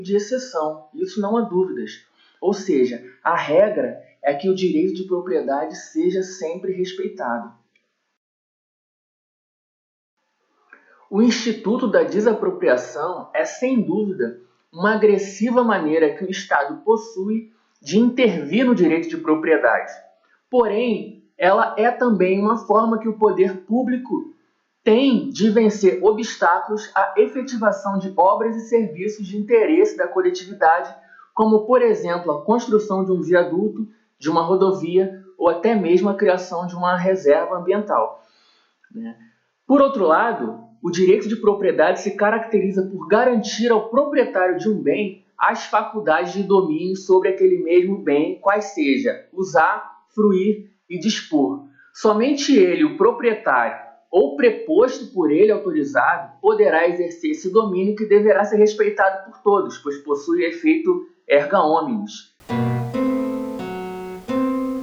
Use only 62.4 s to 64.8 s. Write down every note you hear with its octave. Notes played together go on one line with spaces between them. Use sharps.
G2 B2 A#3
A3 B3 C4
F#3
B3 C4